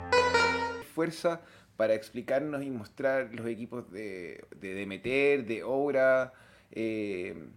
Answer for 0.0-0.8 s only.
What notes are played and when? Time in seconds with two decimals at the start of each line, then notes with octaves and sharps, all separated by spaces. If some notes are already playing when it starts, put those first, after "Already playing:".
Already playing: F2
0.12 B4
0.34 A#4